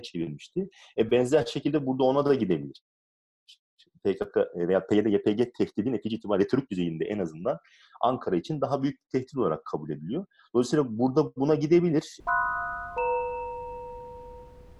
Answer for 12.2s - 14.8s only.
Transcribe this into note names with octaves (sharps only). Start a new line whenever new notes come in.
F5 B5 C6 D#6 E6 F#6
B4 A#5 E7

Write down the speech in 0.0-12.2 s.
çevirmişti. E benzer şekilde burada ona da gidebilir. PKK veya PYD, YPG tehdidi netice itibariyle Türk düzeyinde en azından Ankara için daha büyük bir tehdit olarak kabul ediliyor. Dolayısıyla burada buna gidebilir.